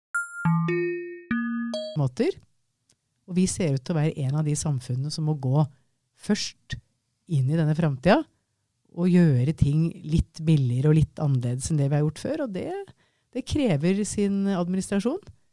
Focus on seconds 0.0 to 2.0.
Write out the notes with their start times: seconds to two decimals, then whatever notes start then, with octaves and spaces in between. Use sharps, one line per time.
0.15 F6
0.45 E3
0.68 F4
1.31 A#3
1.74 D#5